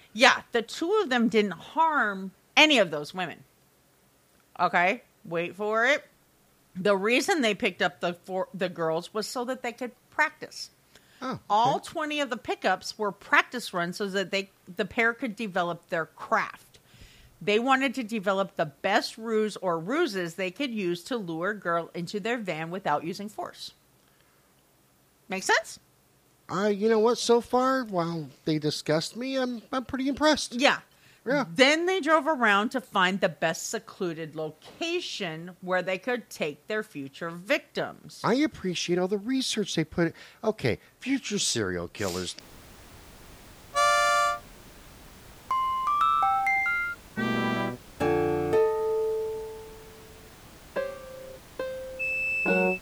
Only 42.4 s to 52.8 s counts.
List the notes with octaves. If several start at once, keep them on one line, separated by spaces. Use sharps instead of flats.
D5 F5
C6
D6
E6
G5
C7
F6
B2 G3 A3 A#3 E4 G4
F2 D3 G#5
A4 D#5
G4 C5 C#5
C5
E7
F#3 G#3 F#4 A#4